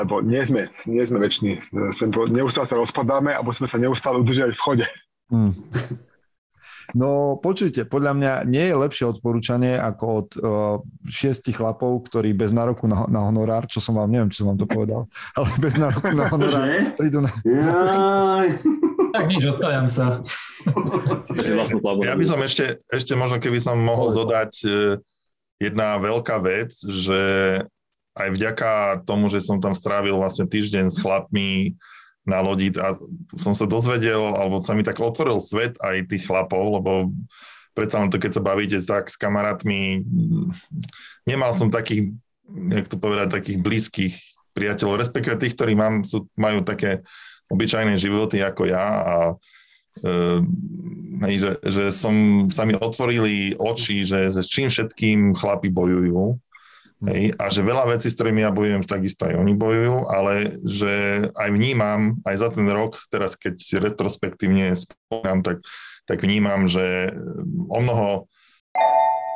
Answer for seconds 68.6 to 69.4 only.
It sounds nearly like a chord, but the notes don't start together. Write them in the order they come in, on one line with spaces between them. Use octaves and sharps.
F#5 A5 E5